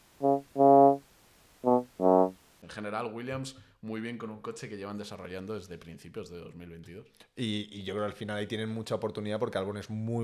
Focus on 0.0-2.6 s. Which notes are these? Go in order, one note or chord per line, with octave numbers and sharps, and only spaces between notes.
C#3
C#3
B2
F#2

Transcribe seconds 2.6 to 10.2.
En general, Williams muy bien con un coche que llevan desarrollando desde principios de 2022. Y, y yo creo que al final ahí tienen mucha oportunidad porque Albon es muy